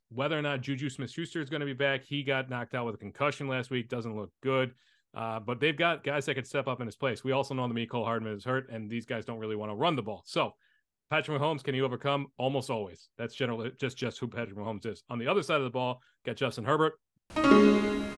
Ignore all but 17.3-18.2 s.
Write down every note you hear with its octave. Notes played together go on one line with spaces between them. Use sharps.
D#4
C#4
G#3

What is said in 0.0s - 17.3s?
Whether or not Juju Smith Schuster is going to be back, he got knocked out with a concussion last week, doesn't look good. Uh, but they've got guys that could step up in his place. We also know that Mecole Hardman is hurt, and these guys don't really want to run the ball. So, Patrick Mahomes, can he overcome? Almost always. That's generally just just who Patrick Mahomes is. On the other side of the ball, got Justin Herbert,